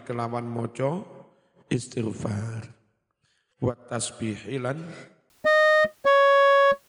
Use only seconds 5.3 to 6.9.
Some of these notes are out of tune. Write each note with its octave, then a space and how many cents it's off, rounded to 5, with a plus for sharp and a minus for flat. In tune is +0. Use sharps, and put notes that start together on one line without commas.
D#5 -15
C#5 +5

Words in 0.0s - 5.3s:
kelawan moco istighfar. Wa tasbih ilan